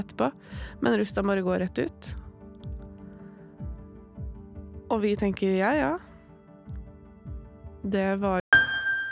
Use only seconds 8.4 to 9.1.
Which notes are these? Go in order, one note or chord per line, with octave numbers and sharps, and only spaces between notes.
G6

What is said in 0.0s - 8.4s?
etterpå'. Men Rustam bare går rett ut. Og vi tenker ja, ja. Det var